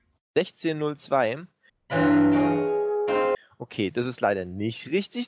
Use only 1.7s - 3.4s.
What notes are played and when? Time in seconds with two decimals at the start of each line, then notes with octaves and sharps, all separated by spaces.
1.90 G2 E3 F#3 F4 B5
2.32 G#4 C#5 D#5 F5 G5 A5
3.08 C4 D#4 F4 C5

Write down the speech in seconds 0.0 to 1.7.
1602.